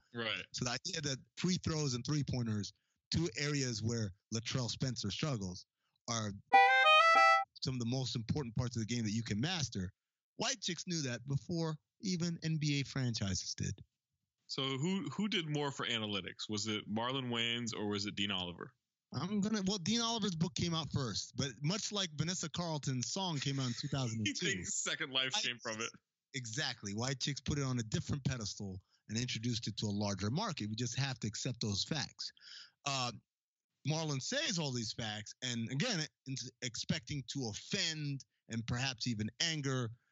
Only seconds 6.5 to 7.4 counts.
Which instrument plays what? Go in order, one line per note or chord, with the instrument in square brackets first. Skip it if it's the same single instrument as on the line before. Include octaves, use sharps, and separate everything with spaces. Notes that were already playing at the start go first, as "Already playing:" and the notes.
[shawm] B4 [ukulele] G5
[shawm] C5
D#5
E5
[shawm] E5 [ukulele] G5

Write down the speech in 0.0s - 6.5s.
Right. So the idea that free throws and three pointers, two areas where Latrell Spencer struggles, are